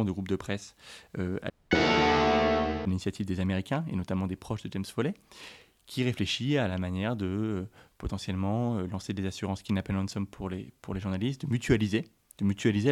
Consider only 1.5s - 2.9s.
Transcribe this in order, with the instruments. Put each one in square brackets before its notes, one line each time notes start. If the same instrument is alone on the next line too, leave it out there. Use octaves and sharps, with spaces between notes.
[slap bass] D#2 [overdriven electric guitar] A3 F#5